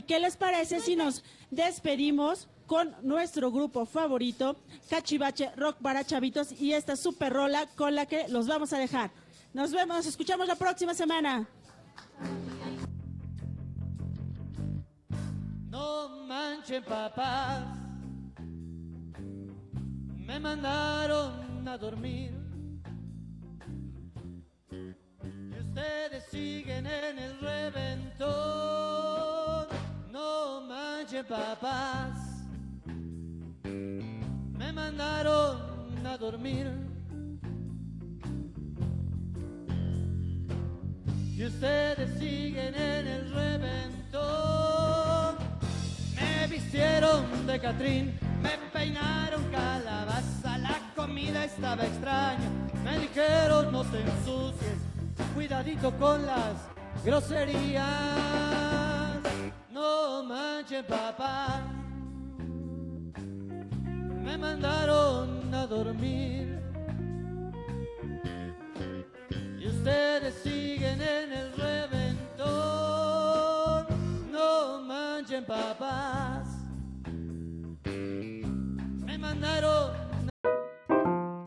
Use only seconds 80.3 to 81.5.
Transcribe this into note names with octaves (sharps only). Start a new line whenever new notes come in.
B4 D#5
D#4 E4 G4 C5
F3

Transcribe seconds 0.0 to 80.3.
qué les parece si nos despedimos con nuestro grupo favorito, Cachivache Rock para Chavitos, y esta super rola con la que los vamos a dejar? Nos vemos, nos escuchamos la próxima semana. No manchen papás, me mandaron a dormir. Y ustedes siguen en el reventón. No manchen papás, me mandaron a dormir. Y ustedes siguen en el reventón. Me vistieron de Catrín, me peinaron calabaza, la comida estaba extraña. Me dijeron no te ensucies, cuidadito con las groserías. No manchen papá, me mandaron a dormir. Y ustedes siguen en el reventón. No manchen papás. Me mandaron